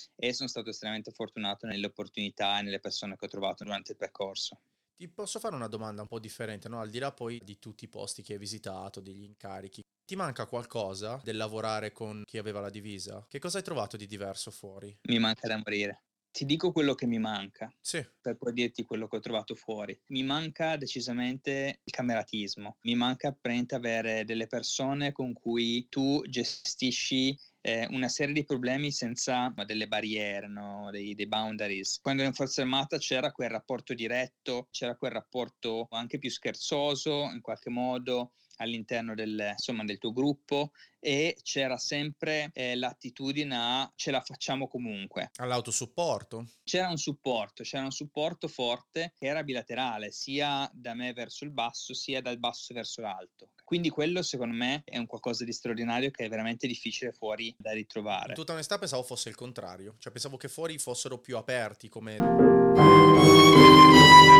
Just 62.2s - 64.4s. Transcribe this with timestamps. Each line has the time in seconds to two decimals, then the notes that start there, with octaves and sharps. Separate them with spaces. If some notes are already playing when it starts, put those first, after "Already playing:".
Already playing: C3 F3 A#3
62.39 C3 F3 A#3
62.77 A1 G2 D#3 C6
63.16 A1 G2 D#3 C#6
63.54 F2 C3 D#3 G3 C6
63.93 F2 C3 D#3 G3 B5